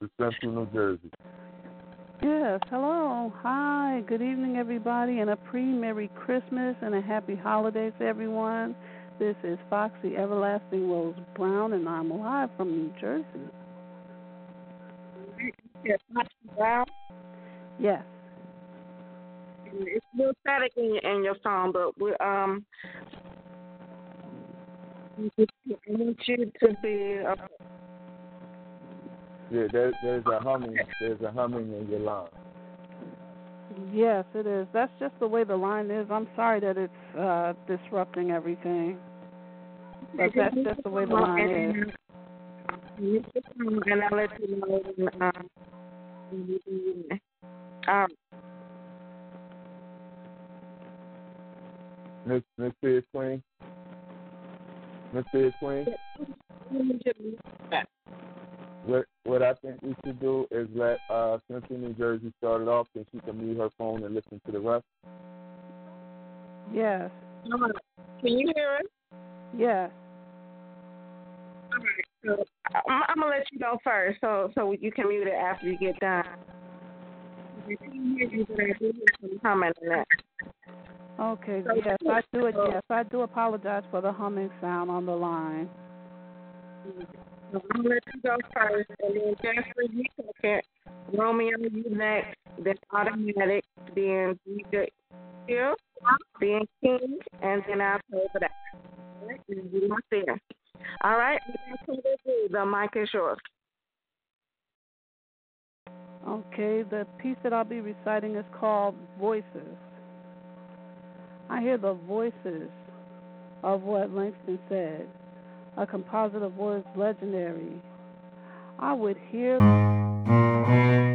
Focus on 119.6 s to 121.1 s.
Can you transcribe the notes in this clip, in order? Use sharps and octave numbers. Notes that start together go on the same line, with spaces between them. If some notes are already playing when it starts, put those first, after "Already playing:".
Already playing: G#2
A#2
B2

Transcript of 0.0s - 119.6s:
is Central New Jersey. Yes, hello. Hi, good evening, everybody, and a pre Merry Christmas and a happy holidays, everyone. This is Foxy Everlasting Rose Brown, and I'm live from New Jersey. Yes, Brown. Yes. It's a little static in your, in your phone, but we um. I want you to be uh, Yeah, there, there's a humming. There's a humming in your line. Yes, it is. That's just the way the line is. I'm sorry that it's uh disrupting everything. But that's just the way the line is. And I'll let you know um, um, Miss Miss Spears Queen. Miss Spears Queen. What what I think we should do is let uh Cynthia New Jersey start it off, then she can mute her phone and listen to the rest. Yes. Can you hear us? Yes. All right. So I'm, I'm gonna let you go first, so so you can mute it after you get done. I can't hear you, but I do hear some comment on that. Okay. Yes, I do. Yes, I do apologize for the humming sound on the line. So I'm gonna let you go first, and then Jeffrey, you second. Romeo, you next. Then automatic, then DJ Chill, then King, and then I'll play for that. All right, you not there. All right, without further ado, the mic is yours. Okay, the piece that I'll be reciting is called Voices. I hear the voices of what Langston said, a composite of words legendary. I would hear